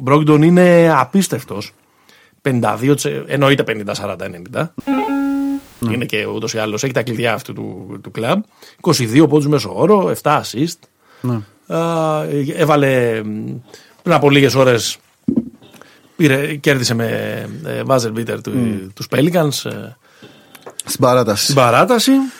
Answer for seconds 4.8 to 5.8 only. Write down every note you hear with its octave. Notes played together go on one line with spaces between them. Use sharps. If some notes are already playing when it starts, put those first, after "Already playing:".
C#4
C4
G#4
A4
C#4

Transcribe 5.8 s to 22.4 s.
Είναι και ούτως ή άλλως έχει τα κλειδιά αυτού του, του κλαμπ. 22 πόντους μέσω όρο, 7 assist. Ναι. Α, ε, έβαλε μ, πριν από λίγες ώρες. Κέρδισε με ε, buzzer beater του, τους Pelicans ε, Στην παράταση. στην παράταση.